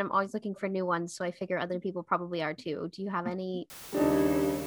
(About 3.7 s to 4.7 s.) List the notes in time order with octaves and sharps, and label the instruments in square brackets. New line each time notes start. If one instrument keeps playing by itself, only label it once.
[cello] D#2 C#3 [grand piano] G3 D4 D#4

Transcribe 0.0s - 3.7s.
I'm always looking for new ones. So I figure other people probably are too. Do you have any